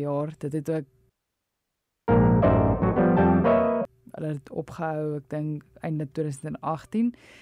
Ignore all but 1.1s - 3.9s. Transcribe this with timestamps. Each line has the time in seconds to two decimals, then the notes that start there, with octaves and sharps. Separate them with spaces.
2.08 A#1 G#2 A#3 A#4
2.42 A1 F#2 D#4 C5 D5 E5
2.82 A1 F#3 F#4
2.96 F3 G3 B3
3.17 F2 G3 G5 A5
3.44 A#3 B4 C#5 D#5 E5